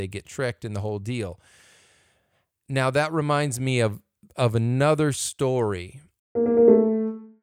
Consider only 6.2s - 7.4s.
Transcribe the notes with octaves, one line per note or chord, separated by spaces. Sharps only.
A#3
A#3
A#3
A3